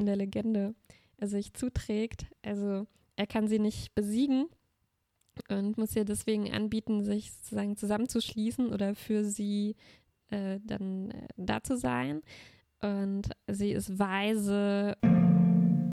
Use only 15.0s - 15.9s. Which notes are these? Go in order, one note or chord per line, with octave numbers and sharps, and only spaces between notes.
D3 F3 A3 A#3